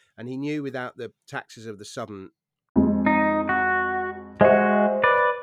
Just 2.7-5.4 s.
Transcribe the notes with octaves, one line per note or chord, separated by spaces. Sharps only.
F2 G#3
D#4
F#4
G#3 F#4 C5 D#5 E5
B4 D5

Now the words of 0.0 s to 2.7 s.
And he knew without the taxes of the southern